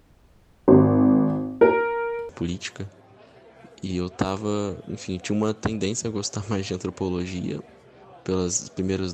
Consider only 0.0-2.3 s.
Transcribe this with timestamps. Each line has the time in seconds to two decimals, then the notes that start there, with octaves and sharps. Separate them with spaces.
0.68 G#1
1.61 A#4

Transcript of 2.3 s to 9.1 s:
política. E eu tava, enfim, tinha uma tendência a gostar mais de antropologia pelas primeiras